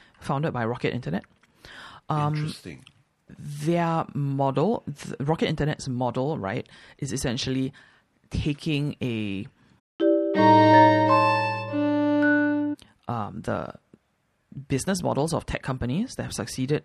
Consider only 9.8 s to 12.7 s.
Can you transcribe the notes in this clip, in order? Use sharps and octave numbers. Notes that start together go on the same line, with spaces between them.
E4 G4 D5
A2 G3 D#4 A#5
C#5 A6
C#5 A5 C6
D4
F#6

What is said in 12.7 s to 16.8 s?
um, the business models of tech companies that have succeeded